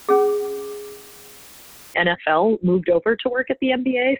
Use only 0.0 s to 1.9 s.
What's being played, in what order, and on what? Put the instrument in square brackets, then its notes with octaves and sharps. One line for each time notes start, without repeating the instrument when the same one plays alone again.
[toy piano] C#4 G#4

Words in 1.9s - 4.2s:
NFL moved over to work at the NBA.